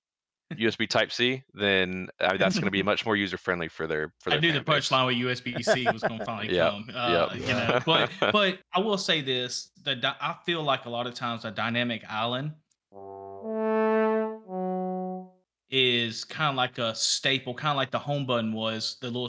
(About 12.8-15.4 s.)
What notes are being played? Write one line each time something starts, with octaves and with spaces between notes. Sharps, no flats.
G2
A3
F#3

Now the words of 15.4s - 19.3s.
is kind of like a staple, kind of like the home button was the little